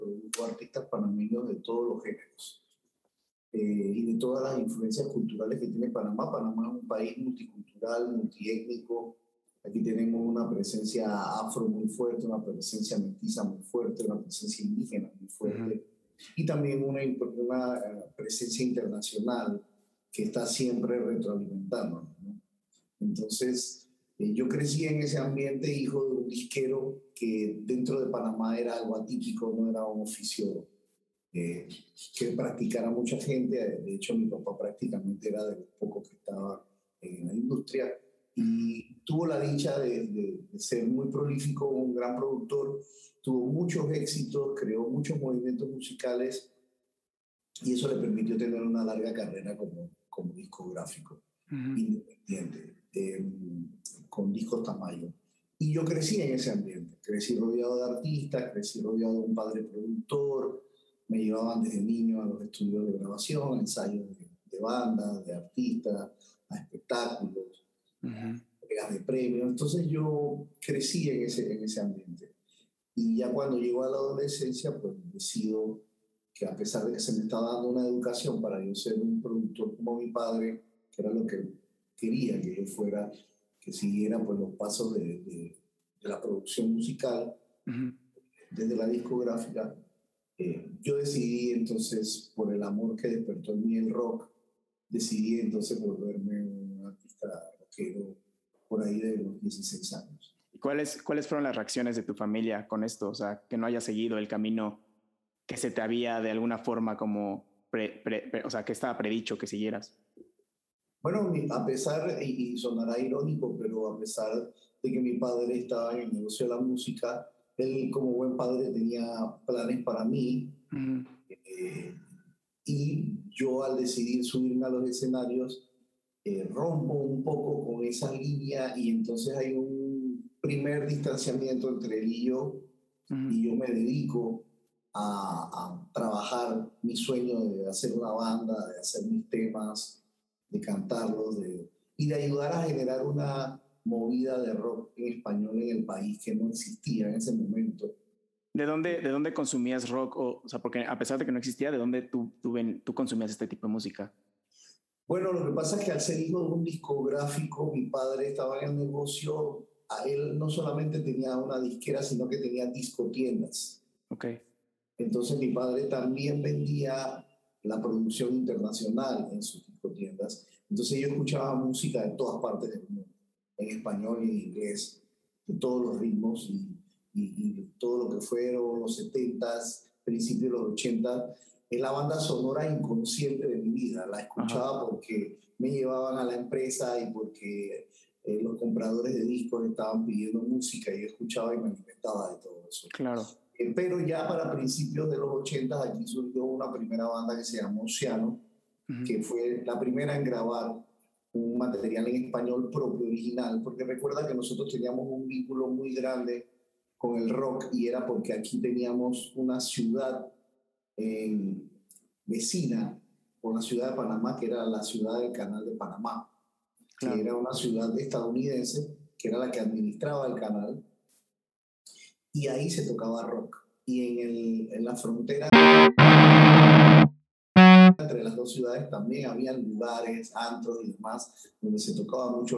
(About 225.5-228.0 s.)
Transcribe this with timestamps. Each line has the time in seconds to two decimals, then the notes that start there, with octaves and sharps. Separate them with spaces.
225.53 A#3 G4
225.98 D2 D#3
227.57 F#3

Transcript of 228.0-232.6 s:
entre las dos ciudades también había lugares, antros y demás, donde se tocaba mucho